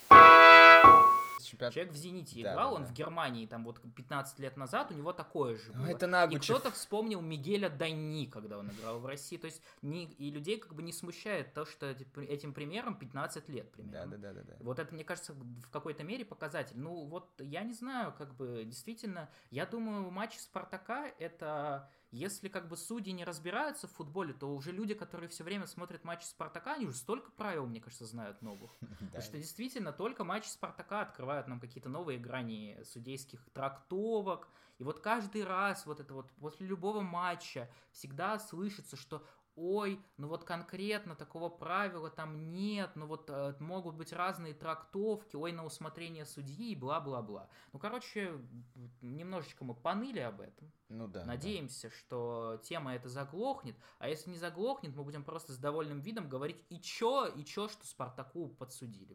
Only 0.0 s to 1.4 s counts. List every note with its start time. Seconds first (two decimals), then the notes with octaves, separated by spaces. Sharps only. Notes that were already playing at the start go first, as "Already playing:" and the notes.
0.11 E4 G#4 B4 E5 C#6
0.84 C#6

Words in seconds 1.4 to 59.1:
чемпионат... Человек в «Зените» да, играл, да, он да. в Германии, там вот 15 лет назад, у него такое же ну, было. Это Нагучев. И кто-то вспомнил Мигеля Дани, когда он играл в России. То есть не... и людей как бы не смущает то, что этим примером 15 лет примерно. Да, да, да, да, да. Вот это, мне кажется, в какой-то мере показатель. Ну вот я не знаю, как бы действительно, я думаю, матч Спартака это если как бы судьи не разбираются в футболе, то уже люди, которые все время смотрят матчи Спартака, они уже столько правил, мне кажется, знают новых. Потому что действительно только матчи Спартака открывают нам какие-то новые грани судейских трактовок. И вот каждый раз вот это вот после любого матча всегда слышится, что ой, ну вот конкретно такого правила там нет, ну вот э, могут быть разные трактовки, ой, на усмотрение судьи и бла-бла-бла. Ну, короче, немножечко мы поныли об этом. Ну да. Надеемся, да. что тема эта заглохнет, а если не заглохнет, мы будем просто с довольным видом говорить и чё, и чё, что Спартаку подсудили.